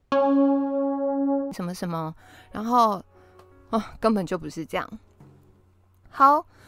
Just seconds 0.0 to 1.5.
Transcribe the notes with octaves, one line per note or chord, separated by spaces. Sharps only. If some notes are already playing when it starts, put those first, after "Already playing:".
C#4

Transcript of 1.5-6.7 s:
什么什么？然后哦，根本就不是这样。好。